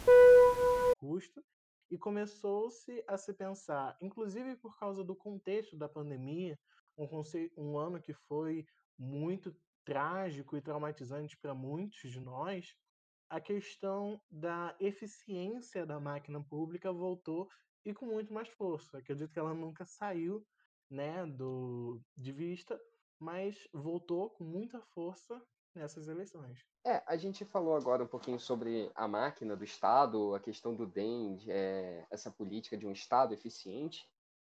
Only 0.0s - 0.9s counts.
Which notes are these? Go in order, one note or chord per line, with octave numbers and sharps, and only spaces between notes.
B4